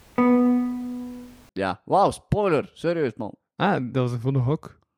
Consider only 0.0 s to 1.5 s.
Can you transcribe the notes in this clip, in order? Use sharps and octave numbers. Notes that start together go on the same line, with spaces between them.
B3